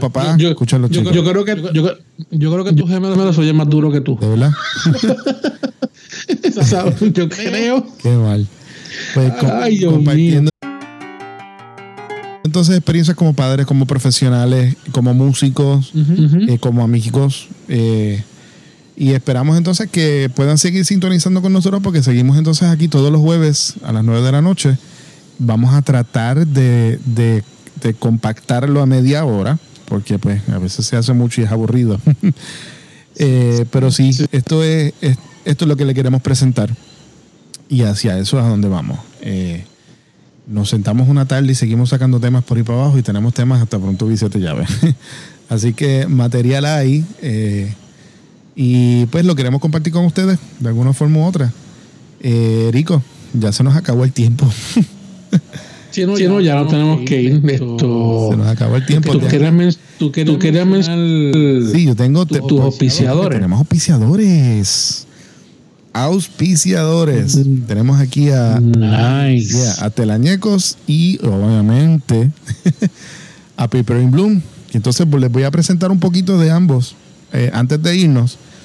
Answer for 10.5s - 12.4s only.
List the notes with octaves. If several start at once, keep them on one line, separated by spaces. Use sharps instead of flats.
G3 C#4
A#2 D4
G3 F#4
A#2 G4
G3
A#2
G3
A#2 G#4
G#4
G3
G4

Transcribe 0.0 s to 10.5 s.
papá. Yo, yo, yo, creo que, yo, yo creo que tu gemelo oye más duro que tú. ¿De verdad? yo creo. Qué mal. Pues compartiendo